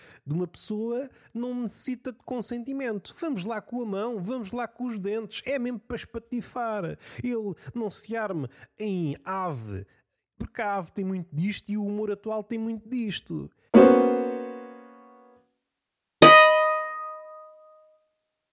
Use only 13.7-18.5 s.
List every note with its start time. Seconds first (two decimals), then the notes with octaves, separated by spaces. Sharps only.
13.74 A#3 B3 C#4 F#4 C5
16.22 D#5 B5